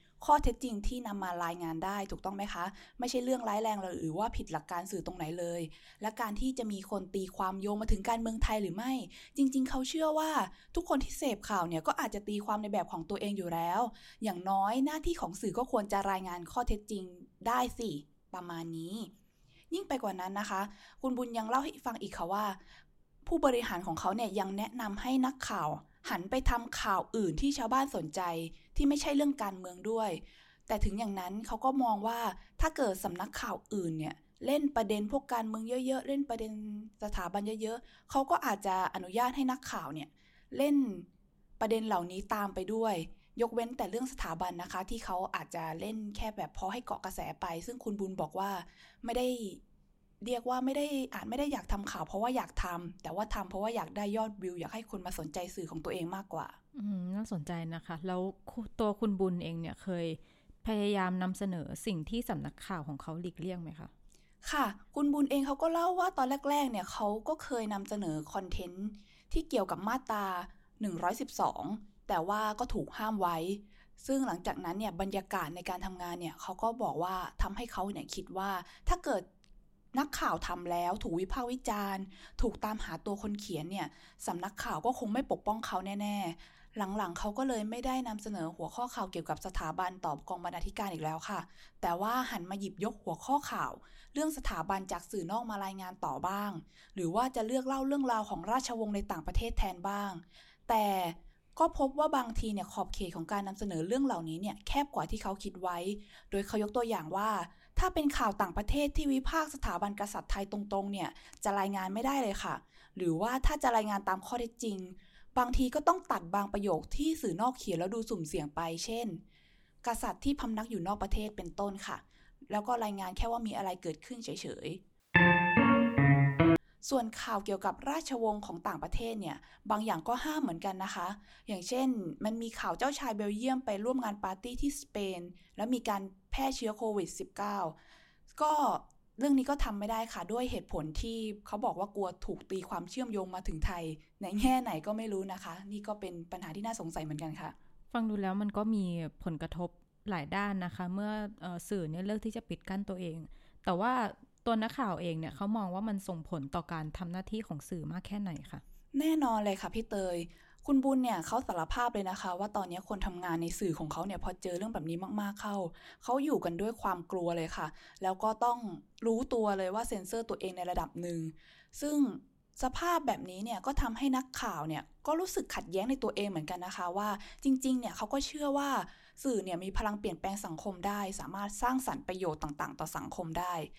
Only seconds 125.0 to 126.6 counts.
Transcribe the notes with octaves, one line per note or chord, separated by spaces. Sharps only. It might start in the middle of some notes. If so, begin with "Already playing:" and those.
F3 A5
A#3 C#4
C#3
E3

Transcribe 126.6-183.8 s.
ส่วนข่าวเกี่ยวกับราชวงศ์ของต่างประเทศเนี่ยบางอย่างก็ห้ามเหมือนกันนะคะอย่างเช่นมันมีข่าวเจ้าชายเบลเยียมไปร่วมงานปาร์ตี้ที่สเปนแล้วมีการแพร่เชื้อโควิด -19 ก็ เรื่องนี้ก็ทำไม่ได้ค่ะ ด้วยเหตุผลที่เขาบอกว่ากลัวถูกตีความเชื่อมโยงมาถึงไทยในแง่ไหนก็ไม่รู้นะคะ นี่ก็เป็นปัญหาที่น่าสงสัยเหมือนกันค่ะฟังดูแล้วมันก็มีผลกระทบหลายด้านนะคะ เมื่ออสื่อเนี่ยเลือกที่จะปิดกั้นตัวเองแต่ว่าตัวนักข่าวเองเนี่ยเขามองว่ามันส่งผลต่อการทำหน้าที่ของสื่อมากแค่ไหนคะแน่นอนเลยค่ะพี่เตยคุณบุญเนี่ยเขาสารภาพเลยนะคะ ว่าตอนนี้คนทำงานในสื่อของเขาเนี่ยพอเจอเรื่องแบบนี้มากๆเข้าเขาอยู่กันด้วยความกลัวเลยค่ะแล้วก็ต้องรู้ตัวเลยว่าเซ็นเซอร์ตัวเองในระดับหนึ่งซึ่งสภาพแบบนี้เนี่ยก็ทำให้นักข่าวเนี่ยก็รู้สึกขัดแย้งในตัวเองเหมือนกันนะคะว่าจริงๆเนี่ยเขาก็เชื่อว่าสื่อเนี่ยมีพลังเปลี่ยนแปลงสังคมได้ สามารถสร้างสรรค์ประโยชน์ต่างๆ ต่อสังคมได้